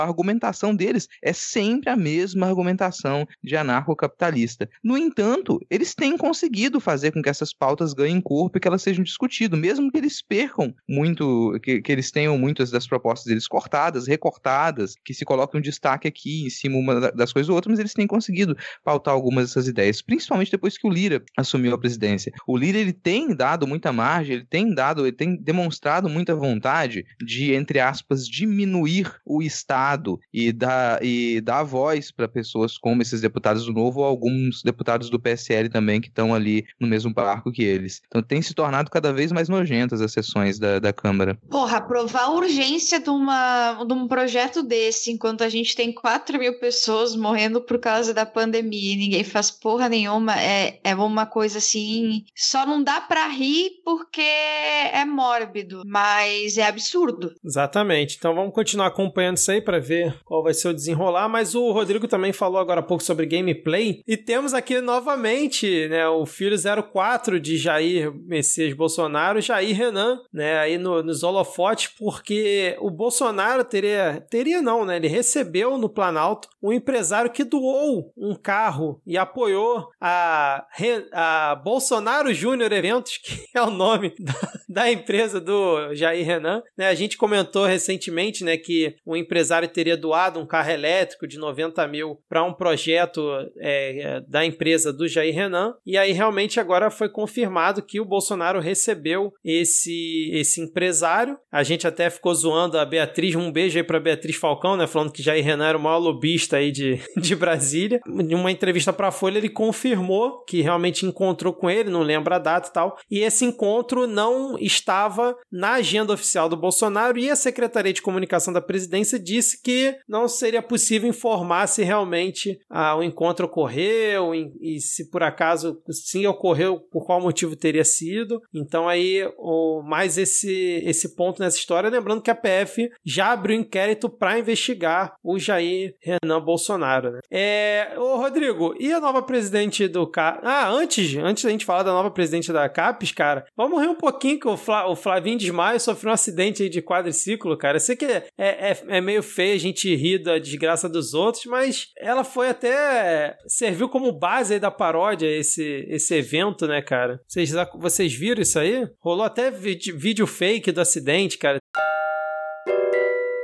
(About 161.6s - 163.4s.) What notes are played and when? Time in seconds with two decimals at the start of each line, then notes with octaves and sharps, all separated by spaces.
161.75 D#5 G5 F6
162.66 F#4 G4 B4 D5 D#5
162.93 B4 B6